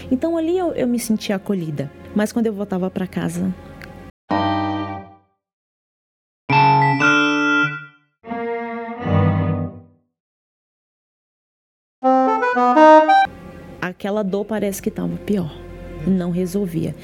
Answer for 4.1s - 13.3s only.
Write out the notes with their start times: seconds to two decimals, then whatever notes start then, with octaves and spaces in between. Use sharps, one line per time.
4.31 G2 D#4 G4
6.50 C#3 A5 D7
6.82 B6
7.00 D3 F6 F#6 E7
8.28 A#3
9.00 G2 D#3 E3 B3
12.04 C4
12.27 A4
12.42 B4
12.55 B3
12.76 D#4
13.09 G5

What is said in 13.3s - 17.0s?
aquela dor parece que estava pior. Não resolvia.